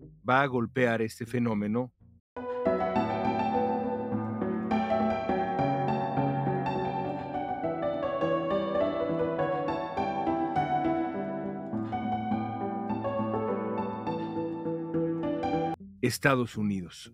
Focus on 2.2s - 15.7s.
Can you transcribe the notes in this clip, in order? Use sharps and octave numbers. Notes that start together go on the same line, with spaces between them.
B3 B4
F#3 E5
F#5
A2 A5
G5
A2 G5
A5
B3
B3
A2
F#3
A3 G5
E5
A3
G5
F#3 G5
C#3 G5
A3 A5
C#3 G5
F#3 G5
A5
F#3
G5
D4 G5
G5
D4 F#5
F#5
E3 E5
D5
D4
C#5
E3 C#5
G3 D5
D5
D4 E5
B4
E3
B4
D3 C#5
E4 A5
G3 G5
E4
D3 F#5
E4
G3
G3
A2
F#5
A2
F#5
A2 G5
G3
A2 A5
C#5
A2
A4
G3 B4
G3 A5
E3 A5
E3
E3
E3
D4
G5
E3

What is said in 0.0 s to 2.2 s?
va a golpear este fenómeno